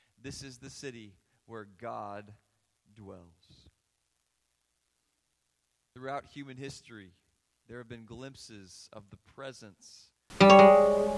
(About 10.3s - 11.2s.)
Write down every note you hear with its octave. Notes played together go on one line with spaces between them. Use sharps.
G3
C#5
G#3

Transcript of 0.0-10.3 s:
this is the city where God dwells. Throughout human history, there have been glimpses of the presence